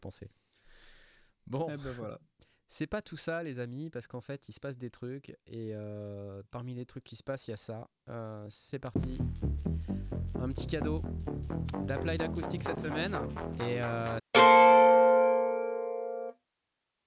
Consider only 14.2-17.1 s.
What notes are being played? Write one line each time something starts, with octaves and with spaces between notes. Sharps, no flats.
A#3 A4 A#4 C5